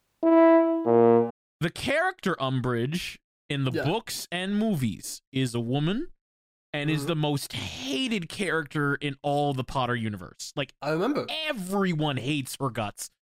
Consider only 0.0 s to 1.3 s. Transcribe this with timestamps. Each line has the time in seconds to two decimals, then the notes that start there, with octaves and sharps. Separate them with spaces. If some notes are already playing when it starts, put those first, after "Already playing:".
0.23 E4
0.86 A#2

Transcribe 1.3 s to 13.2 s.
the character Umbridge in the Yeah. books and movies is a woman and is Mhm. the most hated character in all the Potter universe. Like I remember. everyone hates her guts.